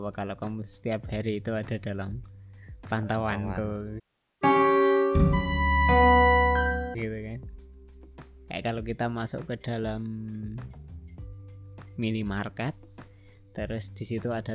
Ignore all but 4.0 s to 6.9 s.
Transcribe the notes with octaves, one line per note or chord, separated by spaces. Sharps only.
C#4 G4
D2 F#3
B5
B3
G6